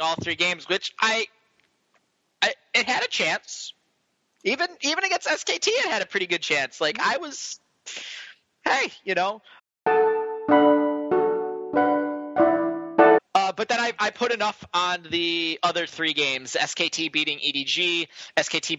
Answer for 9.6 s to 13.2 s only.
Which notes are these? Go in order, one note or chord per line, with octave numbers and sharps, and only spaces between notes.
A4 F#5 A5
D4 A4 F#5 B5
F#4 A4 F#5
D4 B4 F#5
E4 D5 F#5
E4 A4 D5 F#5 A5